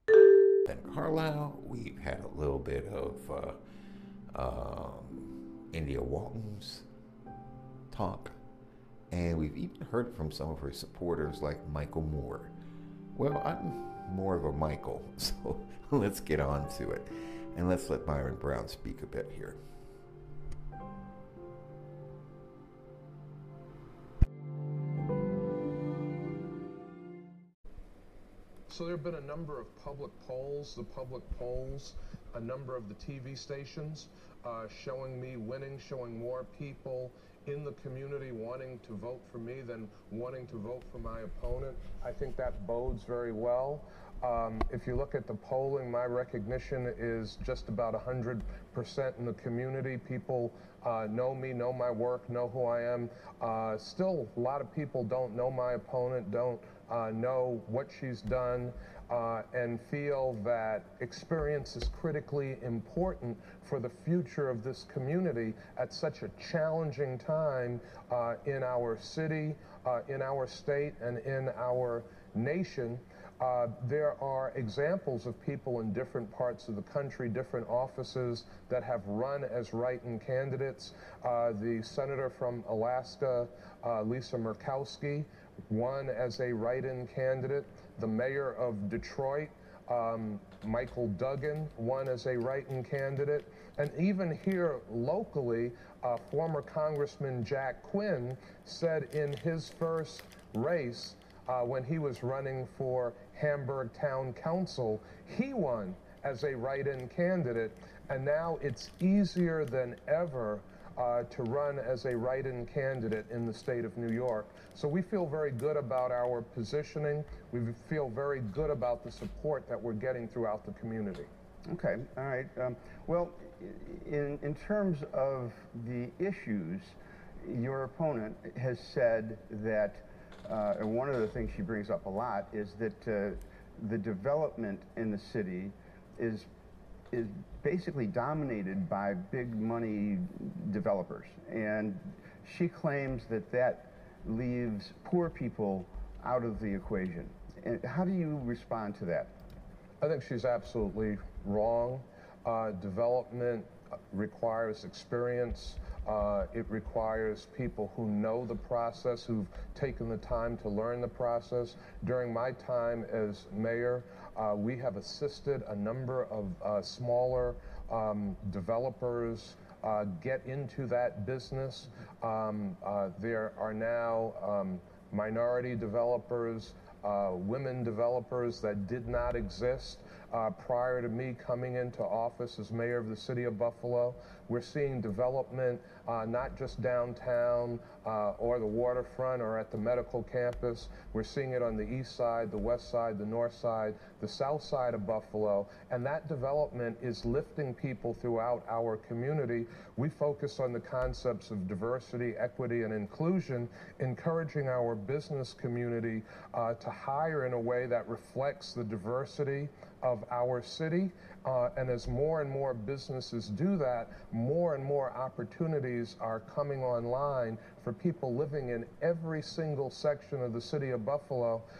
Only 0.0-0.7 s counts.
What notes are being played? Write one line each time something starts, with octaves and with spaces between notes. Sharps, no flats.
A4
G4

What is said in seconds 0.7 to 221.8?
Ben Carlisle, we've had a little bit of uh, um, India Walton's talk, and we've even heard from some of her supporters like Michael Moore. Well, I'm more of a Michael, so let's get on to it, and let's let Byron Brown speak a bit here. So there have been a number of public polls, the public polls, a number of the TV stations uh, showing me winning, showing more people in the community wanting to vote for me than wanting to vote for my opponent. I think that bodes very well. Um, if you look at the polling, my recognition is just about 100% in the community. People uh, know me, know my work, know who I am. Uh, still, a lot of people don't know my opponent, don't uh, know what she's done, uh, and feel that experience is critically important for the future of this community at such a challenging time uh, in our city, uh, in our state, and in our nation. Uh, there are examples of people in different parts of the country, different offices that have run as write-in candidates. Uh, the senator from Alaska, uh, Lisa Murkowski, won as a write-in candidate. The mayor of Detroit, um, Michael Duggan won as a write-in candidate. And even here locally, uh, former Congressman Jack Quinn said in his first race uh, when he was running for Hamburg Town Council, he won as a write-in candidate. And now it's easier than ever uh, to run as a write-in candidate in the state of New York. So we feel very good about our positioning. We feel very good about the support that we're getting throughout the community. Okay, all right. Um, well, in, in terms of the issues, your opponent has said that, uh, and one of the things she brings up a lot is that uh, the development in the city is is basically dominated by big money developers. And she claims that that leaves poor people out of the equation. And how do you respond to that? I think she's absolutely wrong. Uh, development requires experience. Uh, it requires people who know the process, who've taken the time to learn the process. During my time as mayor, uh, we have assisted a number of uh, smaller um, developers uh, get into that business. Um, uh, there are now um, minority developers uh, women developers that did not exist uh, prior to me coming into office as mayor of the city of Buffalo. We're seeing development uh, not just downtown uh, or the waterfront or at the medical campus. We're seeing it on the east side, the west side, the north side, the south side of Buffalo. And that development is lifting people throughout our community. We focus on the concepts of diversity, equity, and inclusion, encouraging our business community uh, to hire in a way that reflects the diversity of our city. Uh, and as more and more businesses do that, more and more opportunities are coming online for people living in every single section of the city of Buffalo.